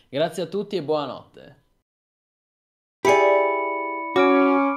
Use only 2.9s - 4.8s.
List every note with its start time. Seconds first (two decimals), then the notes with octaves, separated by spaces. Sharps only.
3.05 E4 G4 G#4 D5 B5 C#7
4.16 C#4 F#4 D6 F6 D7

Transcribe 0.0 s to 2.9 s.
Grazie a tutti e buonanotte.